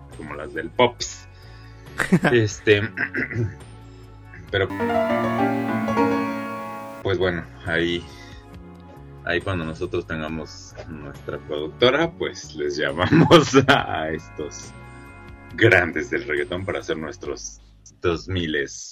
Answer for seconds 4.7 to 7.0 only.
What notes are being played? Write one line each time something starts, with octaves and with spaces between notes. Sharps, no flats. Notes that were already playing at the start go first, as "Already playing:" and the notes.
Already playing: G2
A#3 A#4
F5
E5
A#2 D5
C#5
C#4 G4
A2
C#5
C#4 A#4
C#5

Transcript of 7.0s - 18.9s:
pues bueno, ahí, ahí cuando nosotros tengamos nuestra productora, pues les llamamos a estos grandes del reggaetón para hacer nuestros 2000